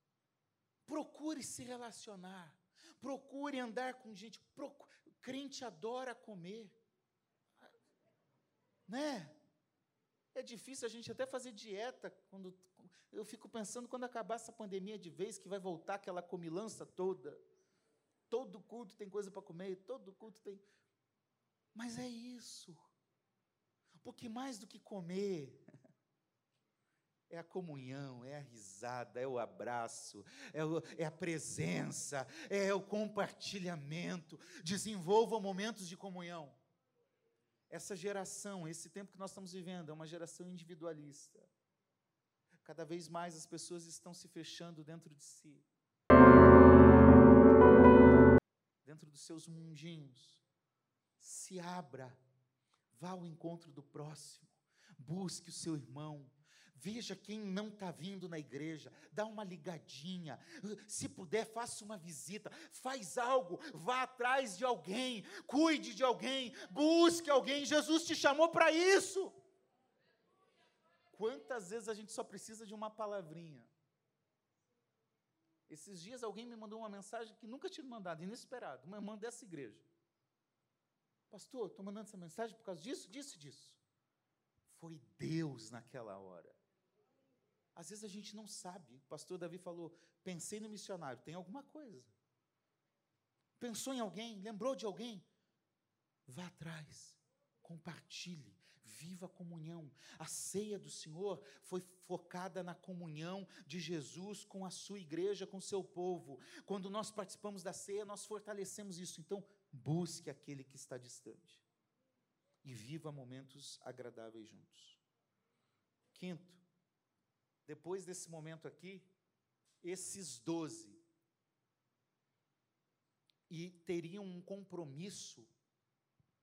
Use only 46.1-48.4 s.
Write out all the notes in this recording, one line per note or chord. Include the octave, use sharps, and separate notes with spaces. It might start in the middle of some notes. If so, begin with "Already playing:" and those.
Already playing: E2 C3 F#3 A3 C5 D5 E5
F#3
E2
C3
A3
F#3
E2
C3
A3
F#3 B4
E2
B4
C3
A3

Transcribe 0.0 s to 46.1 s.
Procure se relacionar. Procure andar com gente. Procure, crente adora comer. Né? É difícil a gente até fazer dieta. quando Eu fico pensando quando acabar essa pandemia de vez, que vai voltar aquela comilança toda. Todo culto tem coisa para comer, todo culto tem. Mas é isso. Porque mais do que comer, é a comunhão, é a risada, é o abraço, é, o, é, a presença, é o compartilhamento. Desenvolva momentos de comunhão. Essa geração, esse tempo que nós estamos vivendo, é uma geração individualista. Cada vez mais as pessoas estão se fechando dentro de si,